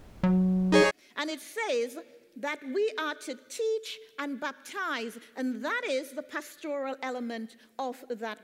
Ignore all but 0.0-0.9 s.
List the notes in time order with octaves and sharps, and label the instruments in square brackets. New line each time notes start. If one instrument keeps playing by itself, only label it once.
[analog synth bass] F#3
[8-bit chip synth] D#4 G#4 C#5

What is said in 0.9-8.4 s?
and it says, that we are to teach and baptize, and that is the pastoral element of that